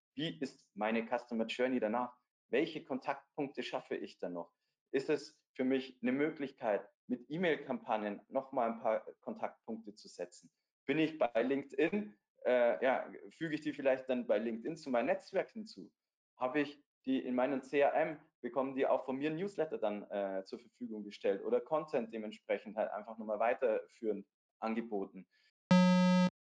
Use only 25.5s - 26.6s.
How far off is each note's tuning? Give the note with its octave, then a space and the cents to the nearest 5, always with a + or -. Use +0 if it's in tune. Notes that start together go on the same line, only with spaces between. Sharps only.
F#3 -30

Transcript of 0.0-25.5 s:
wie ist meine Customer Journey danach? Welche Kontaktpunkte schaffe ich dann noch? Ist es für mich eine Möglichkeit, mit E-Mail-Kampagnen nochmal ein paar Kontaktpunkte zu setzen? Bin ich bei LinkedIn, äh, ja, füge ich die vielleicht dann bei LinkedIn zu meinem Netzwerk hinzu? Habe ich die in meinen CRM bekommen die auch von mir Newsletter dann äh, zur Verfügung gestellt oder Content dementsprechend halt einfach nochmal weiterführend angeboten.